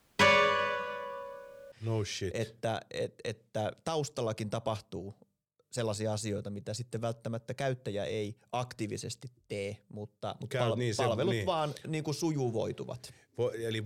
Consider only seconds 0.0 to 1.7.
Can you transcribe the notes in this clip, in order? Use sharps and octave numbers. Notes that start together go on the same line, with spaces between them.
B4 C#5 D5